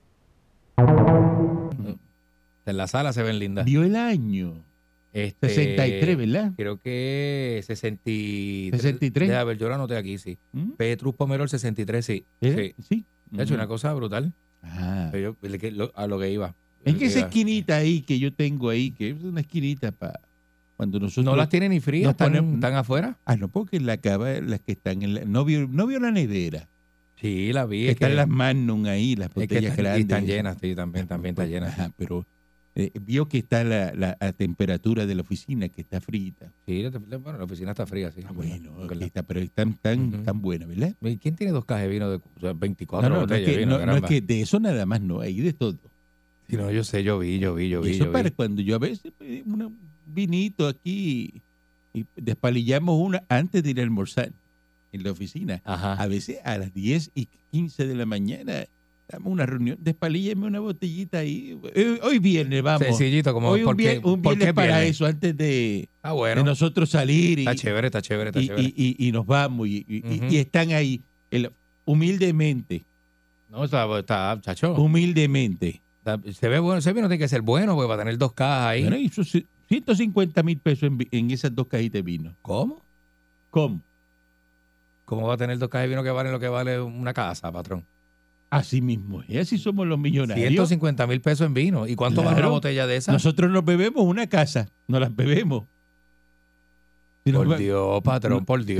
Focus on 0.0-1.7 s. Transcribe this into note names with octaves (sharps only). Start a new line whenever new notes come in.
B2
D#3
A2
E3